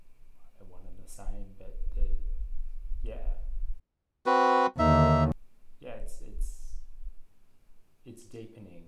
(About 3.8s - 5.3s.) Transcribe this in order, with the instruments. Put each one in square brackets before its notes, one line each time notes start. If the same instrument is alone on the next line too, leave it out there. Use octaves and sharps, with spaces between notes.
[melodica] C4 F#4 B4
[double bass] D#2 D3 [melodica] D#4 E5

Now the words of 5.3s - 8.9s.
yeah, it's it's it's deepening.